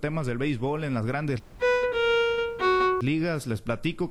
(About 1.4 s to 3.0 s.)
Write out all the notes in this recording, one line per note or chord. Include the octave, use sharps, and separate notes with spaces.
B4
A#4
F#4